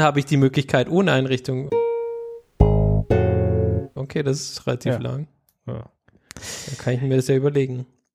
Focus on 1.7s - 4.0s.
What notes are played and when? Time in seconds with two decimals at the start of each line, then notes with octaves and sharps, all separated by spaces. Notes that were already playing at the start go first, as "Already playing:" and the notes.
1.72 A#4
2.60 G#1 G#4
3.10 F2 A2 C#3 F#4 A4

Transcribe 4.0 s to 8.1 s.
Okay, das ist relativ Ja. lang. Ja. Da kann ich mir das ja überlegen.